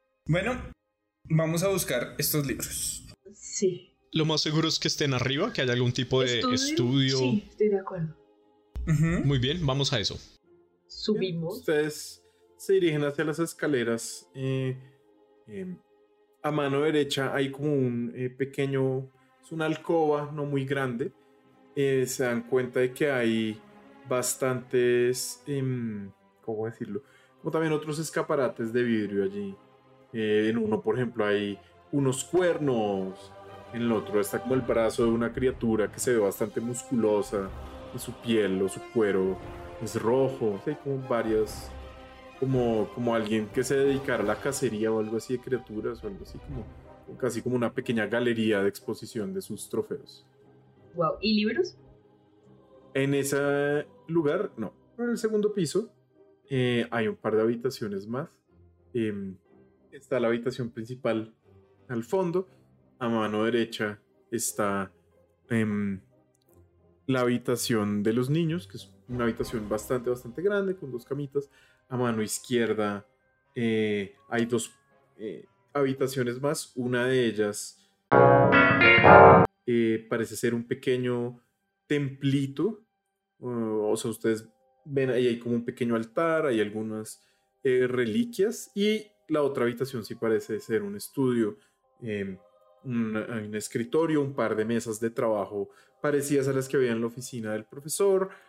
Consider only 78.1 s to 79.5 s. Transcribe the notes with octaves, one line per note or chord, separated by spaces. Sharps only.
B1 C#3
B3 C#4 E5
F4 A#4 C#5
C2 F#2 D3 F3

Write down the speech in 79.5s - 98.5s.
eh, parece ser un pequeño templito. O sea, ustedes ven ahí hay como un pequeño altar, hay algunas reliquias. Y la otra habitación sí parece ser un estudio. Un, escritorio, un par de mesas de trabajo parecidas a las que había en la oficina del profesor